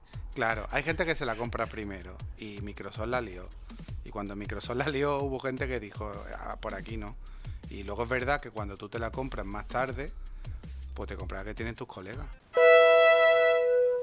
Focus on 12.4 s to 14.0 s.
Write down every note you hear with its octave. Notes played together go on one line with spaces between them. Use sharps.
B4 E5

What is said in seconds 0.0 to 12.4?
Claro, hay gente que se la compra primero y Microsoft la lió. Y cuando Microsoft la lió hubo gente que dijo, "Ah, por aquí no. Y luego es verdad que cuando tú te la compras más tarde, pues te compras la que tienen tus colegas.